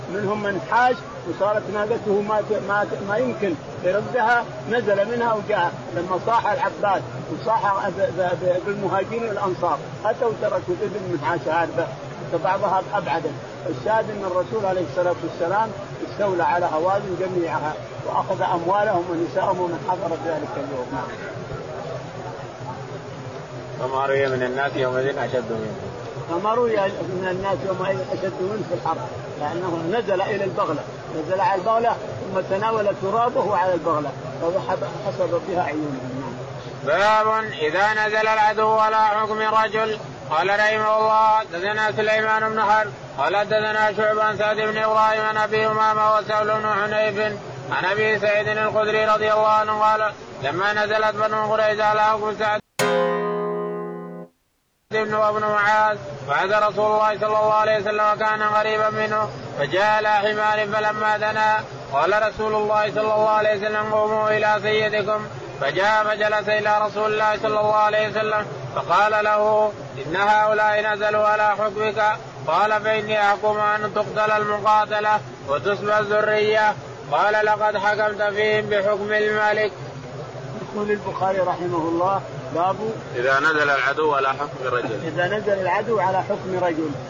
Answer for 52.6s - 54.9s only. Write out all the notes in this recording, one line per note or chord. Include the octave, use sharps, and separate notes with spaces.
F3 G#3 B3 C5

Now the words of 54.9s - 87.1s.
بن وابن معاذ بعث رسول الله صلى الله عليه وسلم وكان قريبا منه فجاء على حمار فلما دنا قال رسول الله صلى الله عليه وسلم قوموا إلى سيدكم. فجاء فجلس إلى رسول الله صلى الله عليه وسلم فقال له إن هؤلاء نزلوا على حكمك. قال فإني أحكم أن تقتل المقاتلة وتسبى الذرية. قال لقد حكمت فيهم بحكم الملك. يقول البخاري رحمه الله باب إذا نزل العدو على حكم رجل إذا نزل العدو على حكم رجل.